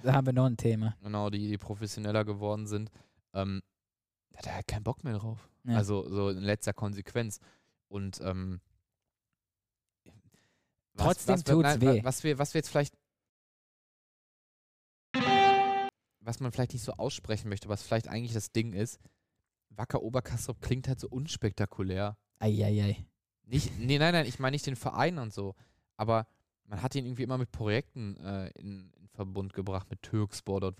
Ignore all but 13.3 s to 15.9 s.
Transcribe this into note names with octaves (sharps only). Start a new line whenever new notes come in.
C4
B3
G4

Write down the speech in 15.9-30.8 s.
was man vielleicht nicht so aussprechen möchte, was vielleicht eigentlich das Ding ist, Wacker Oberkastrop klingt halt so unspektakulär. Eieiei. Nicht, nee, nein, nein, ich meine nicht den Verein und so, aber man hat ihn irgendwie immer mit Projekten äh, in, in, Verbund gebracht, mit Türkspor, dort